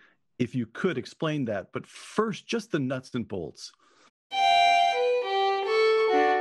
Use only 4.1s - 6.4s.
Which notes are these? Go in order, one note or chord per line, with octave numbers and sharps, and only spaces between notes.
F5 G5
B4
G4
A4 C#6
D4 F#4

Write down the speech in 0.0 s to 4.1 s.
If you could explain that, but first, just the nuts and bolts.